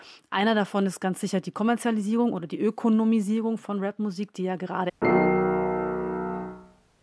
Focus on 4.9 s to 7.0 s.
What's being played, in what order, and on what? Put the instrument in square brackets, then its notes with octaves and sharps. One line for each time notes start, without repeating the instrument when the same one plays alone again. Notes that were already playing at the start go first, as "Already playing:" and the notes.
[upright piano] B1 D#3 F#3 C7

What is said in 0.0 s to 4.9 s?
Einer davon ist ganz sicher die Kommerzialisierung oder die Ökonomisierung von Rapmusik, die ja gerade